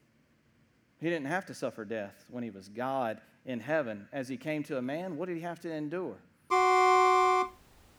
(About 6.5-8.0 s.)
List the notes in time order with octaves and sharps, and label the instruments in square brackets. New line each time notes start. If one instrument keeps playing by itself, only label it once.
[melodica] F#4 C6 D6